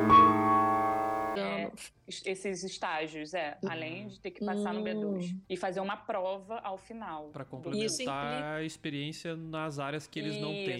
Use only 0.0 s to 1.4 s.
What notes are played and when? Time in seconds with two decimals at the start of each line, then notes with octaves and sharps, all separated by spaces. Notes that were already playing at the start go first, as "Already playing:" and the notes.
Already playing: A2 G#3 D#4
0.10 C#6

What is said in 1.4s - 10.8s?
é, esses estágios, é, além de ter que passar no B2 Hum. e fazer uma prova ao final. Isso complementar implica- a experiência nas áreas que eles não têm.